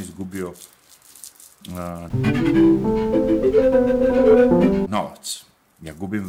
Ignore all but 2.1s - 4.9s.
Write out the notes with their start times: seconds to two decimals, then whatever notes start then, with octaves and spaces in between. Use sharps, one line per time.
2.13 C3
2.24 D3 A3
2.34 B3
2.39 E3
2.45 D4
2.54 G3 E4
2.84 A3
3.13 C4 E4
3.27 E4
3.42 C4 G4
3.53 A4
3.58 C4
3.62 C5
3.72 B3 C5
3.87 C5
4.01 C4 C5
4.10 B3
4.13 C4 B4
4.25 A4
4.30 B3
4.36 B4
4.51 F3
4.60 G3 C4